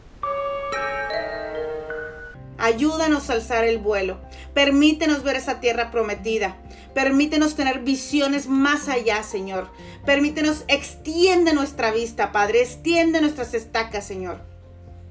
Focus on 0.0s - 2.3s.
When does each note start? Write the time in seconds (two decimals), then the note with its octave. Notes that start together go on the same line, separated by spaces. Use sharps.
0.23 C#5 D6
0.72 A4 G#5 E6 G6 A#6 D7
1.10 D#3 D#5 E5
1.55 A#4
1.90 F#6